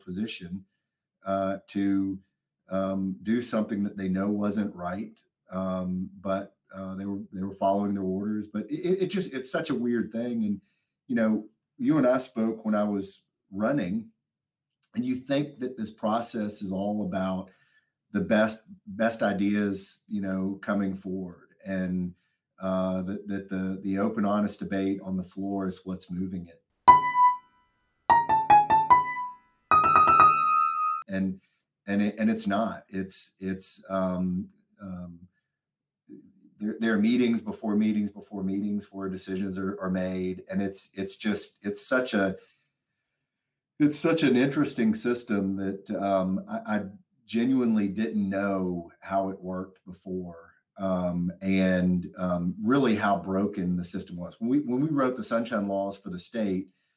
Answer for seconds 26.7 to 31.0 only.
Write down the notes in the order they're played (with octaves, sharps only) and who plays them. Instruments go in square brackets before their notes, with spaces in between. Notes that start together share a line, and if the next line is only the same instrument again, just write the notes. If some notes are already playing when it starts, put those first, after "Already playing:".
[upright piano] B5
A#5
A5
G#5
A5
B5
D#6
E6
D#6
E6
D#6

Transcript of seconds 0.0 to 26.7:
position uh, to um, do something that they know wasn't right, um, but uh, they were they were following their orders. But it, it just it's such a weird thing, and you know you and I spoke when I was running, and you think that this process is all about the best best ideas, you know, coming forward, and uh, that, that the the open, honest debate on the floor is what's moving it,